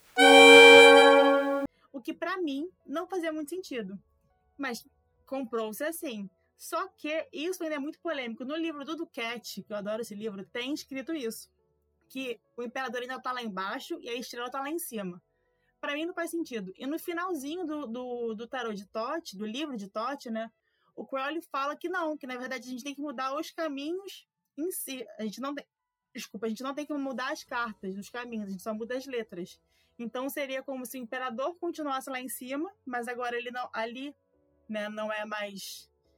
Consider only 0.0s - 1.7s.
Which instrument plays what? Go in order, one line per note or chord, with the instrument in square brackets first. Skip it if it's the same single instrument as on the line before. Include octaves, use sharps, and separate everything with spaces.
[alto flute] C#4 [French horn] A#4 [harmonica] G5